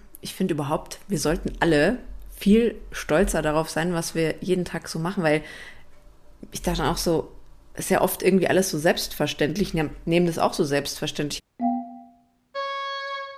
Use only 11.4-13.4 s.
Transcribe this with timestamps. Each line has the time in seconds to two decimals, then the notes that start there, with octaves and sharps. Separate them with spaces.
11.60 B3 F5 G5
12.55 C#5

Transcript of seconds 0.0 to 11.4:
ich finde überhaupt, wir sollten alle viel stolzer darauf sein, was wir jeden Tag so machen, weil ich dachte auch so, ist ja oft irgendwie alles so selbstverständlich, nehmen das auch so selbstverständlich.